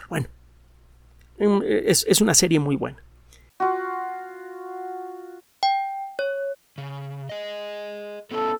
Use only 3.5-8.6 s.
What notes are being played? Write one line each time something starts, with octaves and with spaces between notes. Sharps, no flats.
F4 F#4
G5
C#5
C#3
G#4 D#5
B3 C#4 E4 A4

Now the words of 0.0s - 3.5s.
Bueno, es, es, una serie muy buena.